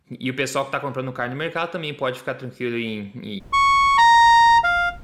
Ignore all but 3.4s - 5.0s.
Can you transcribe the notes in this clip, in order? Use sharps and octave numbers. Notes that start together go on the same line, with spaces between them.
C#6
A#5
F5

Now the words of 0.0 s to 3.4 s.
E o pessoal que está comprando carne no mercado também pode ficar tranquilo em,